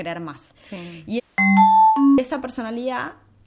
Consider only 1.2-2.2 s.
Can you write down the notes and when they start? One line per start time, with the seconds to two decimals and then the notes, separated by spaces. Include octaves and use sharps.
1.38 G3
1.57 A5
1.96 C#4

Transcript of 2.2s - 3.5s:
esa personalidad,